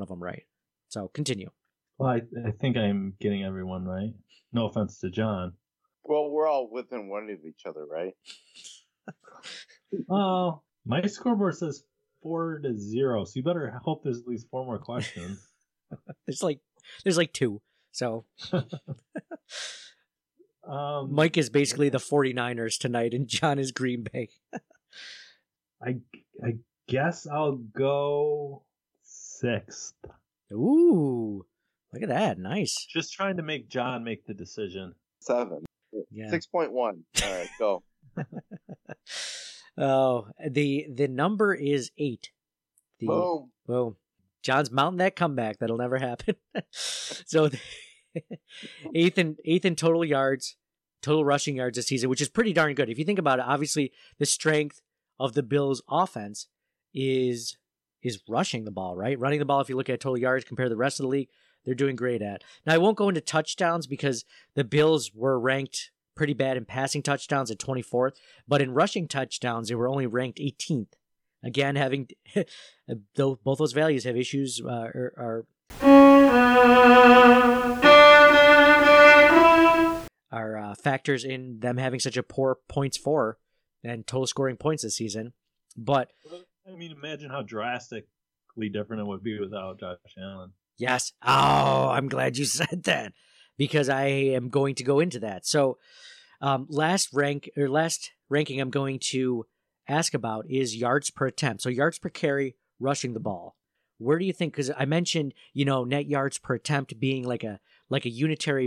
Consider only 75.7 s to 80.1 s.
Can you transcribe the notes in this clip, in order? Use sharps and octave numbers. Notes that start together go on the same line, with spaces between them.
C#4
B3
D4
D4
D4
E4